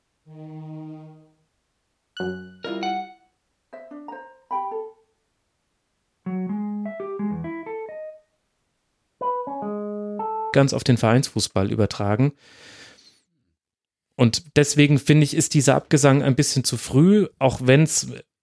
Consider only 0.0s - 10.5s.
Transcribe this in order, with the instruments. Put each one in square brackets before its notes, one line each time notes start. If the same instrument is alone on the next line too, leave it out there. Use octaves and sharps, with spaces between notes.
[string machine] D#3
[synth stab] F#2 F#6
[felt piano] G3 E4 F4 [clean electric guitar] A#4
[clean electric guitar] F#5
[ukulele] C5 E5
D4
C5 A#5
G4 G5 B5
A4
[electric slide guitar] F#3
G#3
E5
G4
G#3
E2
E4
A4
D#5
[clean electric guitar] B4
C#4
G#3
A4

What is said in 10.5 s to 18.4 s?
ganz auf den Vereinsfußball übertragen. Und deswegen finde ich, ist dieser Abgesang ein bisschen zu früh, auch wenn es